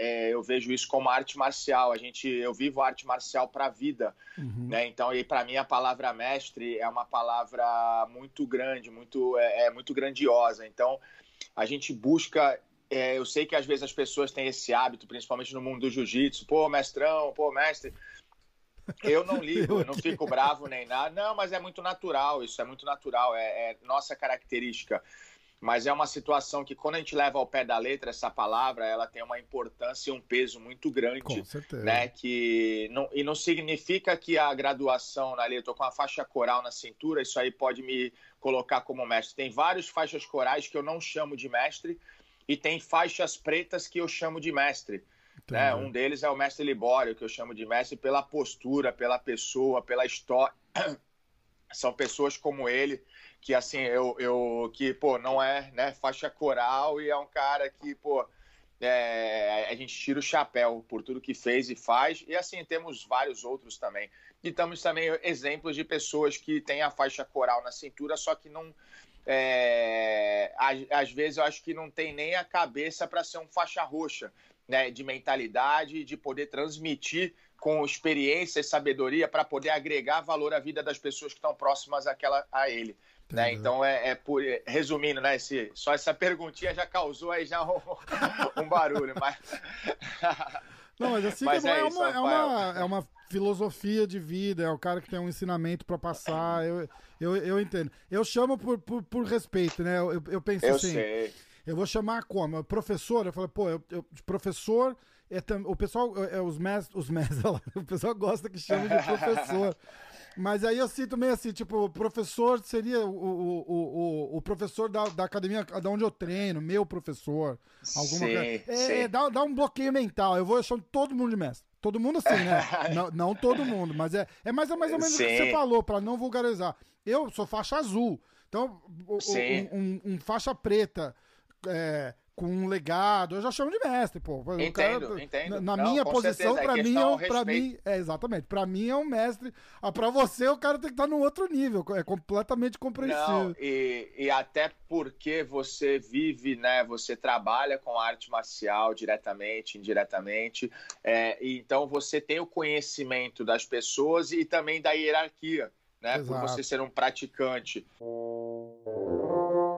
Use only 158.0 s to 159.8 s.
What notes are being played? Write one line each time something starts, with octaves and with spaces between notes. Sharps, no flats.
A#2
A2
G2
F2
G2
D#3
F3
F3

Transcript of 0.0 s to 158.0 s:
É, eu vejo isso como arte marcial. A gente, eu vivo arte marcial para a vida, uhum. né? Então, e para mim a palavra mestre é uma palavra muito grande, muito é, é muito grandiosa. Então, a gente busca é, eu sei que às vezes as pessoas têm esse hábito, principalmente no mundo do jiu-jitsu, pô, mestrão, pô, mestre, eu não ligo, eu não fico bravo nem nada. Não, mas é muito natural, isso é muito natural, é, é, nossa característica. Mas é uma situação que, quando a gente leva ao pé da letra essa palavra, ela tem uma importância e um peso muito grande. Com certeza. Né, que não, e não significa que a graduação, ali, eu tô com a faixa coral na cintura, isso aí pode me colocar como mestre. Tem várias faixas corais que eu não chamo de mestre, e tem faixas pretas que eu chamo de mestre. Né? Um deles é o mestre Libório, que eu chamo de mestre pela postura, pela pessoa, pela história. São pessoas como ele que assim eu, eu que pô não é né faixa coral e é um cara que pô é, a gente tira o chapéu por tudo que fez e faz e assim temos vários outros também e temos também exemplos de pessoas que têm a faixa coral na cintura só que não é, às, às, vezes eu acho que não tem nem a cabeça para ser um faixa roxa né, de mentalidade, de poder transmitir com experiência e sabedoria para poder agregar valor à vida das pessoas que estão próximas àquela, a ele. Né? Então, é, é por, resumindo, né, esse, só essa perguntinha já causou aí já um, um barulho, mas... Não, mas assim mas é, é, uma, é, uma, é uma filosofia de vida, é o cara que tem um ensinamento para passar, eu, eu, eu entendo. Eu chamo por, por, por respeito, né? Eu, eu penso eu assim... Sei eu vou chamar como? Professor? Eu falei, pô, eu, eu, professor, é, o pessoal, é, é os mestres, os mestres, o pessoal gosta que chame de professor. Mas aí eu sinto meio assim, tipo, professor seria o, o, o, o professor da, da academia da onde eu treino, meu professor. Alguma sim, coisa. É, sim. É, dá, dá um bloqueio mental. Eu vou chamar todo mundo de mestre. Todo mundo assim, né? não, não, todo mundo, mas é, é mais, mais ou menos sim. o que você falou, para não vulgarizar. Eu sou faixa azul. Então, um, um, um faixa preta é, com um legado, eu já chamo de mestre, pô. Entendo, cara, entendo. Na, minha posição, para mim, é, para mim, é exatamente, para mim é um mestre. Ah, para você, o cara tem que estar tá no outro nível, é completamente compreensível. Não, e, e até porque você vive, né? Você trabalha com arte marcial diretamente, indiretamente, é, então você tem o conhecimento das pessoas e também da hierarquia, né? Exato. Por você ser um praticante